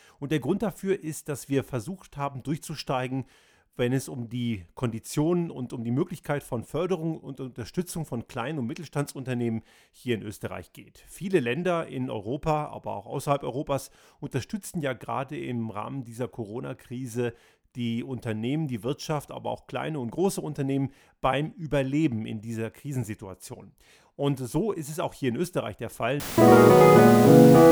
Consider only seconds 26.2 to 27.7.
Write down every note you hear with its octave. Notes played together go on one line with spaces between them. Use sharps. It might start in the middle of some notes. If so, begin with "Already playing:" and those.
A#2 G#3 B3 E4
F#4
A#4
G#4
D#3 F#3 B3
G#4
A#2 G#3 B3 B4
C#3 E3 A#3
E3 B3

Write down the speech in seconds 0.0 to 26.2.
Und der Grund dafür ist, dass wir versucht haben durchzusteigen wenn es um die Konditionen und um die Möglichkeit von Förderung und Unterstützung von kleinen und Mittelstandsunternehmen hier in Österreich geht. Viele Länder in Europa, aber auch außerhalb Europas unterstützen ja gerade im Rahmen dieser Corona-Krise die Unternehmen, die Wirtschaft, aber auch kleine und große Unternehmen beim Überleben in dieser Krisensituation. Und so ist es auch hier in Österreich der Fall.